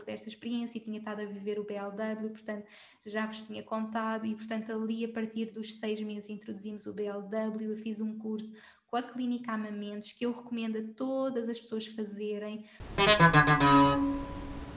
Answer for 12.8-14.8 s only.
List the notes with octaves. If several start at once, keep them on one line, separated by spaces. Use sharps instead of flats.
G3
G#3
E3
D3
D3
C#3